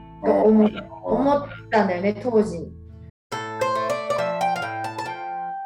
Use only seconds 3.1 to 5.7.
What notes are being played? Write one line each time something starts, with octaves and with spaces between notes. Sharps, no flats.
A2 A4
C5
A3
D5
D5
F3 E5
G5
F5
A2 G5
A5
A5
F3 G5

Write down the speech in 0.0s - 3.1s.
と思って。思ったんだよね当時